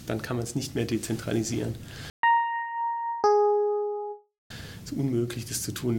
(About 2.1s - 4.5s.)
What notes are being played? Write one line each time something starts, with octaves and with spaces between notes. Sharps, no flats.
A#5
G#4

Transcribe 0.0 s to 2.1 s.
Dann kann man es nicht mehr dezentralisieren.